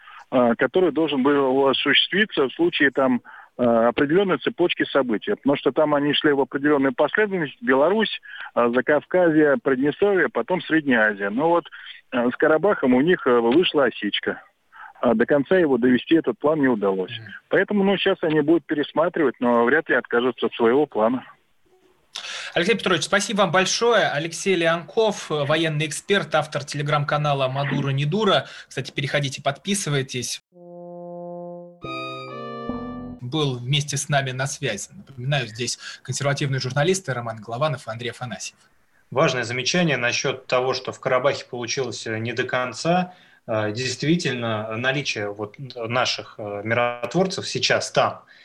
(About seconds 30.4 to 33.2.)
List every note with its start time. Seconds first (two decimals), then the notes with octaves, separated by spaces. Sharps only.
30.55 F3
31.84 C3 E4 D#6 D7
32.31 A#3 D5
32.69 F1 G2 B3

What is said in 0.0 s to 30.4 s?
который должен был осуществиться в случае там определенной цепочки событий. Потому что там они шли в определенной последовательности. Беларусь, Закавказье, Приднестровье, потом Средняя Азия. Но вот с Карабахом у них вышла осечка до конца его довести этот план не удалось. Поэтому, ну, сейчас они будут пересматривать, но вряд ли откажутся от своего плана. Алексей Петрович, спасибо вам большое. Алексей Леонков, военный эксперт, автор телеграм-канала «Мадура не дура». Кстати, переходите, подписывайтесь.